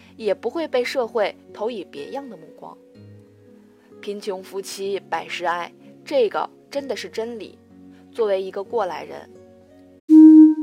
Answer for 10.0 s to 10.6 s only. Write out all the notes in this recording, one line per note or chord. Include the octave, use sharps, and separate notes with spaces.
D#4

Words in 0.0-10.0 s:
也不会被社会投以别样的目光。贫穷夫妻百事哀，这个真的是真理。作为一个过来人。